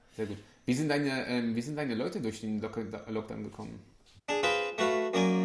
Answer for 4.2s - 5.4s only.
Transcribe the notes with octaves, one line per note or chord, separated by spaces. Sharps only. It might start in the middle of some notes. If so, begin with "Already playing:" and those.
D4 G#4
C4 F4 G#4 B4 C5
A3 F#4 B4 F5
F#2 A#3 D5 G#5